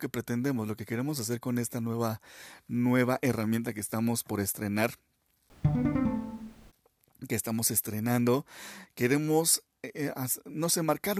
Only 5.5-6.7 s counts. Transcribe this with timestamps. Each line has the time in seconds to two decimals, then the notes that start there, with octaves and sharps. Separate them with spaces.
5.65 D3
5.75 B3
5.85 D4
5.95 C4
6.05 A3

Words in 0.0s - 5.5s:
que pretendemos, lo que queremos hacer con esta nueva nueva herramienta que estamos por estrenar,